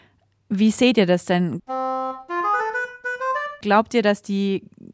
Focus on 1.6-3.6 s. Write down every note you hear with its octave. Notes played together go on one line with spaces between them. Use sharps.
C4
F4
G#4
B4
A4
B4
B4
C5
D5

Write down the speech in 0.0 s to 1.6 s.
Wie seht ihr das denn?